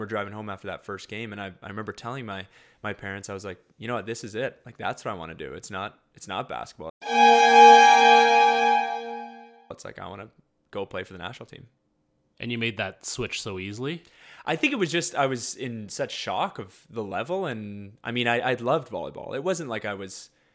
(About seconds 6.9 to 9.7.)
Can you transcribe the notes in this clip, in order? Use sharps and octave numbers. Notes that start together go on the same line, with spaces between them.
A#3 G5 G#5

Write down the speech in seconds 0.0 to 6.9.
We're driving home after that first game, and I, I remember telling my my parents, I was like, you know what, this is it. Like that's what I want to do. It's not it's not basketball.